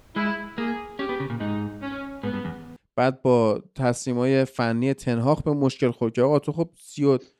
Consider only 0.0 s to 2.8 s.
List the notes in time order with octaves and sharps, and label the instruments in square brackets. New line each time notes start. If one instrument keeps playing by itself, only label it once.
[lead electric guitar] G#3 [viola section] E4
[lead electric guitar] A#3 [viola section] G#4
[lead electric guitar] C#4 [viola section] G4
[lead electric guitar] B3
C#3
A#2
[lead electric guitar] G#2 [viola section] D#4
[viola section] C#4
[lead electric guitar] G#2 [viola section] B3
[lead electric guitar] G2
E2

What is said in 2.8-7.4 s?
بعد با تصمیم فنی تنهاخ به مشکل خورد که آقا تو خب سی و